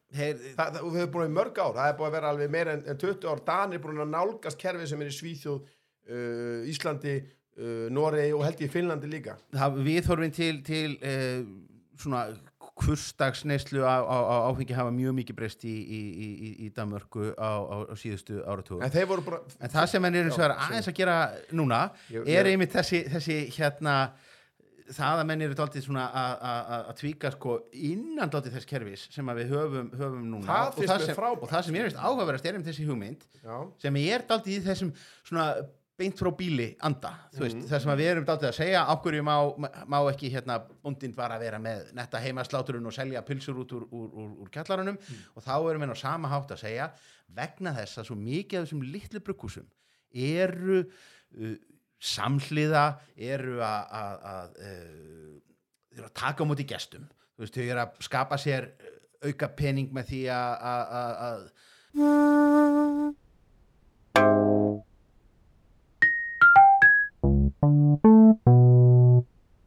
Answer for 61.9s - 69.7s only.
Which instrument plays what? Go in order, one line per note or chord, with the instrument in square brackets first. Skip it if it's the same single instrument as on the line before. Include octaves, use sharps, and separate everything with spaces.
[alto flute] D4
[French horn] G#2 [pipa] C3
[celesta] A#6
F6
G5
G#6
[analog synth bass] C#2
D3
A3
B2